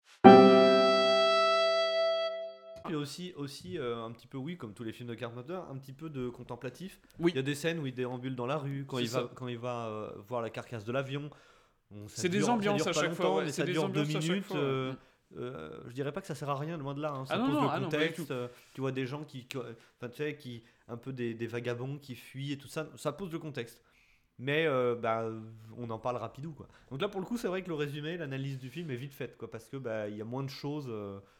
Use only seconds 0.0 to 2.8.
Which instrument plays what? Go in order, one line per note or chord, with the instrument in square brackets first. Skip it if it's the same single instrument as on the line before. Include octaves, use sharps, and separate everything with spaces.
[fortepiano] G3 C4 G5 [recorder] E5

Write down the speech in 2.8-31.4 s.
puis aussi, aussi euh, un petit peu, oui, comme tous les films de Carpenter, un petit peu de contemplatif. Oui. Il y a des scènes où il déambule dans la rue, quand il va, quand il va euh, voir la carcasse de l'avion. Bon, C'est des ambiances à chaque fois. ouais, c'est ça des dure deux ambiances à chaque minutes. fois, ouais. euh, euh, je dirais pas que ça sert à rien, loin de là. hein, Ça Ah pose non, le ah non, contexte. euh, tu vois des gens qui, qui- enfin, tu sais, qui, un peu des, des vagabonds qui fuient et tout ça. Ça pose le contexte. Mais euh, bah, on en parle rapidou quoi. Donc là pour le coup c'est vrai que le résumé, l'analyse du film est vite faite quoi, parce que bah, il y a moins de choses euh,